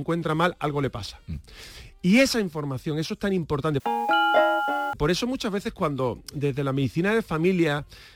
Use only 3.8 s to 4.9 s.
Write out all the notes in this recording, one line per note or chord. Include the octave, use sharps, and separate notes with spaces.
A#3 G#5
E4 G#5 F6 F#7
E4 D#5 F5
D4 F#4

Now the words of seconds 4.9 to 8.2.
Por eso muchas veces cuando desde la medicina de familia